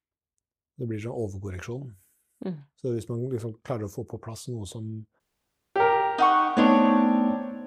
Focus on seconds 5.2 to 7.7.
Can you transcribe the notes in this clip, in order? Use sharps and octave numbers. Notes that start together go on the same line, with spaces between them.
G4 A#4
D#4 F#5 C#6
A3 B3 C4 D4 D#4 C#5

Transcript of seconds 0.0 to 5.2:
Det blir sånn overkorreksjon. Mm. Så hvis man liksom klarer å få på plass noe som